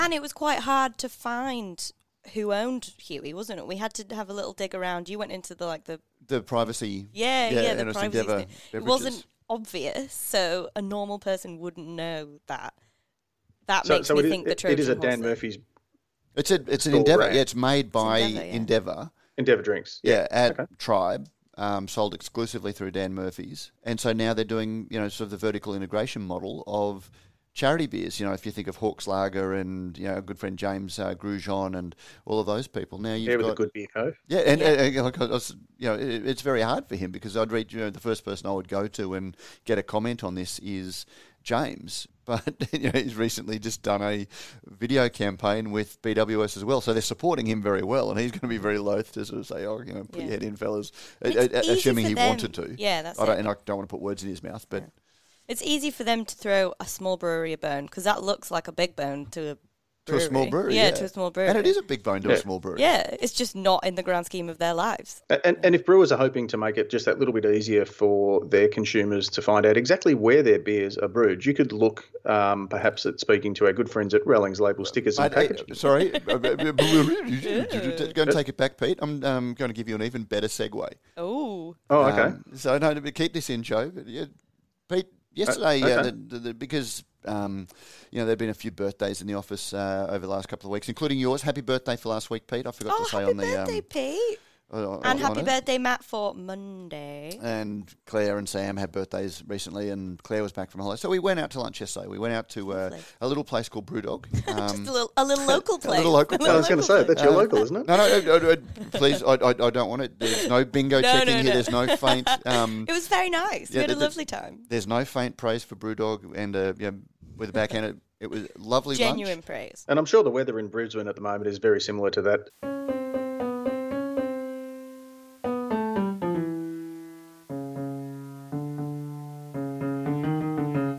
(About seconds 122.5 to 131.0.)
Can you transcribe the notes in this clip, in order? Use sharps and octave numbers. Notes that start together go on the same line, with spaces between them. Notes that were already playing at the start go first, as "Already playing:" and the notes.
C#4
C4
C4
B3
C4
C#4
C4
B3
A3
G3
F3
E3
C#3
C#3
D3
D3
C#3
C#3
D3
D#3
D#3
D3
C#3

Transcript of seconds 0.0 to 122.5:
And it was quite hard to find who owned Huey, wasn't it? We had to have a little dig around. You went into the like the the privacy, yeah yeah, the privacy Endeavour. It wasn't obvious, so a normal person wouldn't know that. That So, makes so me it is, think the it- Trojan it is a Dan. Murphy's It's a it's an endeavor. brand. Yeah, it's made by Endeavour, yeah. Endeavour. Endeavour Drinks. Yeah, at okay. Tribe, um, sold exclusively through Dan Murphy's, and so now they're doing you know sort of the vertical integration model of charity beers. You know, if you think of Hawke's Lager and you know our good friend James uh, Grugeon and all of those people, now you've Yeah, with got a Good Beer Co. yeah, and, Yeah. and, and like I was, you know, it, it's very hard for him because I'd read, you know, the first person I would go to and get a comment on this is James, but you know, he's recently just done a video campaign with BWS as well, so they're supporting him very well, and he's going to be very loath to sort of say, "Oh, you know, put Yeah. your head in, fellas," It's Uh, uh, assuming he them. wanted to. Yeah, that's I don't, it. and I don't want to put words in his mouth, but It's easy for them to throw a small brewery a bone because that looks like a big bone to a to a small brewery, Yeah, yeah, to a small brewery. and it is a big bone to a small brewery. Yeah, it's just not in the grand scheme of their lives. And, and if brewers are hoping to make it just that little bit easier for their consumers to find out exactly where their beers are brewed, you could look um, perhaps at speaking to our good friends at Rallings Label Stickers and Mate, Packaging. sorry, go and take it back, Pete. I'm um, going to give you an even better segue. Oh, Oh, okay. Um, so no, to keep this in, Joe. But yeah, Pete, yesterday, okay. uh, the, the, the, because um, you know there've been a few birthdays in the office uh, over the last couple of weeks, including yours. Happy birthday for last week, Pete. I forgot oh to say on the birthday, um, Pete! Uh, And happy it. birthday, Matt, for Monday. And Claire and Sam had birthdays recently, and Claire was back from holiday. So we went out to lunch yesterday. We went out to uh, a little place called Brewdog. Um, just a little, a little local place. a little local place. I was going to say, that's your Uh, local, isn't it? no, no, no, no, no, please, I, I, I don't want it. There's no bingo No, checking no, here. no. There's no faint. Um, It was very nice. Yeah, we had a the- the- lovely time. There's no faint praise for Brewdog, and uh, yeah, with a backhand, it, it was lovely Genuine lunch. praise. And I'm sure the weather in Brisbane at the moment is very similar to that